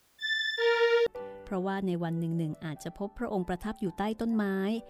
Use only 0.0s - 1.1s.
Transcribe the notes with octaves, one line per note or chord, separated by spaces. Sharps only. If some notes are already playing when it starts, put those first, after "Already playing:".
A6
A#4